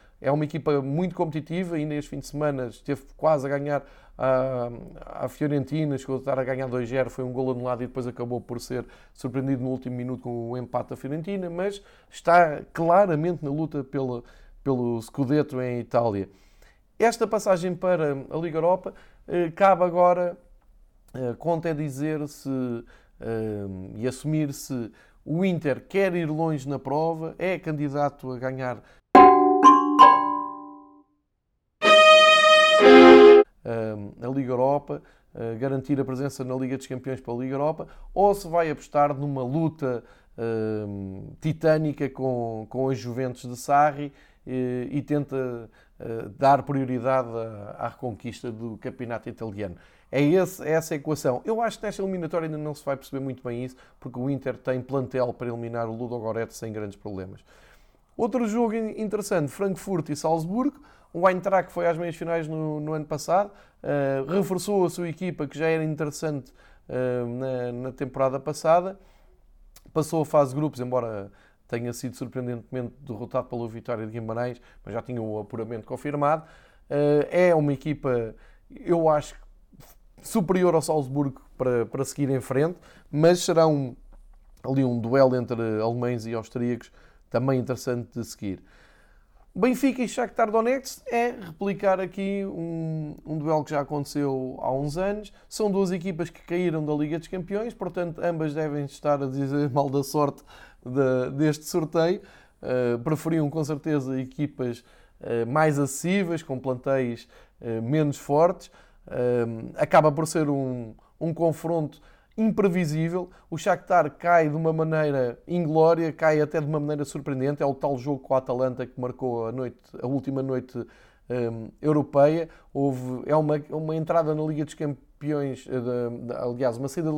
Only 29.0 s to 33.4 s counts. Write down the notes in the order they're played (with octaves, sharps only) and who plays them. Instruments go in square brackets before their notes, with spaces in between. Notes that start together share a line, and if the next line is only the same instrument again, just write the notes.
[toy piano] D4 F#4 G4 D5 F#5 G5
D4 C6 C#6
D5 G5 B5 C6
[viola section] D#5
C4 F4 G#4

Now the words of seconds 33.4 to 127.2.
a Liga Europa, garantir a presença na Liga dos Campeões para a Liga Europa, ou se vai apostar numa luta titânica com, com as Juventus de Sarri e tenta uh, dar prioridade à, reconquista do campeonato italiano. É, esse, é essa a equação. Eu acho que nesta eliminatória ainda não se vai perceber muito bem isso, porque o Inter tem plantel para eliminar o Ludo Goretz sem grandes problemas. Outro jogo interessante, Frankfurt e Salzburgo. O Eintracht foi às meias finais no, no ano passado, uh, reforçou a sua equipa, que já era interessante uh, na, na, temporada passada, passou a fase de grupos, embora tenha sido surpreendentemente derrotado pela vitória de Guimarães, mas já tinha o apuramento confirmado. Uh, é uma equipa, eu acho, superior ao Salzburgo para, para seguir em frente, mas será um, ali um duelo entre alemães e austríacos também interessante de seguir. Benfica e Shakhtar Donetsk é replicar aqui um, um, duelo que já aconteceu há uns anos. São duas equipas que caíram da Liga dos Campeões, portanto, ambas devem estar a dizer mal da sorte de, deste sorteio. Uh, preferiam com certeza equipas uh, mais acessíveis, com plantéis uh, menos fortes. acaba por ser um, um confronto imprevisível. O Shakhtar cai de uma maneira inglória, cai até de uma maneira surpreendente. É o tal jogo com a Atalanta que marcou a, noite, a última noite um, europeia. Houve, é uma, uma entrada na Liga dos Campeões, eh, de, aliás, uma saída da